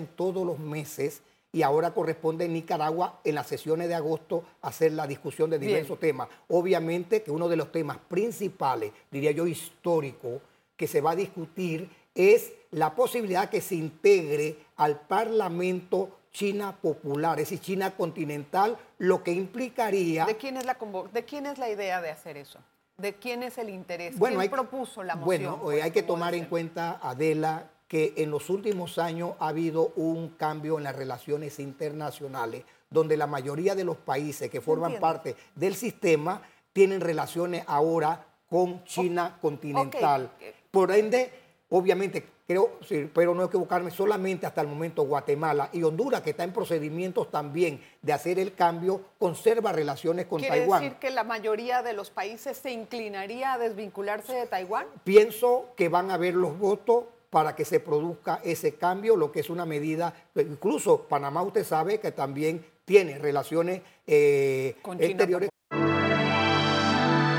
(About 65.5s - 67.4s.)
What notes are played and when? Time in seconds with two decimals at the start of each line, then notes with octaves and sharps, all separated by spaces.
65.71 G2 D3 A3 E4 E5
66.30 G5
66.89 D3 B3 E4 A5